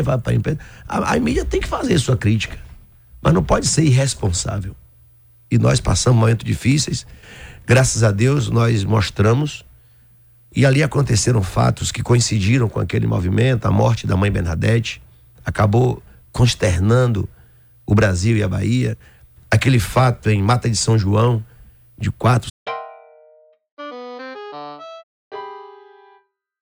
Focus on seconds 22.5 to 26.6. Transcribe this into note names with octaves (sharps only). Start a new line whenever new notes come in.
A#4 D#5 E5 F#5 G5 C6
D4
B3
C4
G#4
D3
E5
G4 G#4 B5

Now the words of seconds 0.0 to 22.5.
vá para a imprensa. A mídia tem que fazer sua crítica, mas não pode ser irresponsável. E nós passamos momentos difíceis, graças a Deus nós mostramos, e ali aconteceram fatos que coincidiram com aquele movimento, a morte da mãe Bernadette, acabou consternando o Brasil e a Bahia. Aquele fato em Mata de São João, de quatro,